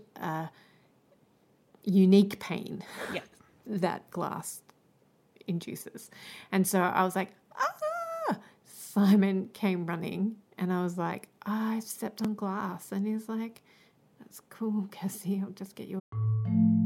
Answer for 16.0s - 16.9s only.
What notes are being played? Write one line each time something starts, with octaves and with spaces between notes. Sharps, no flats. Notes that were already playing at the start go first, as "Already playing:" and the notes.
A2
F3 A3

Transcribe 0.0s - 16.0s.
a unique pain Yeah. that glass induces. And so I was like, ah! Simon came running and I was like, I stepped on glass. And he's like, that's cool, Cassie. I'll just get you